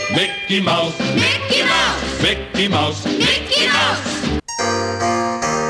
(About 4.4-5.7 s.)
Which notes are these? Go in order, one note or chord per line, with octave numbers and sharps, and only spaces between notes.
A#5
G2 F3 A#3 G5
A#2 F3 A#3
D#2 D#3 G3 A#3 D#5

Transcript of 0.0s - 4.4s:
Mickey Mouse, Mickey Mouse, Mickey Mouse, Mickey Mouse.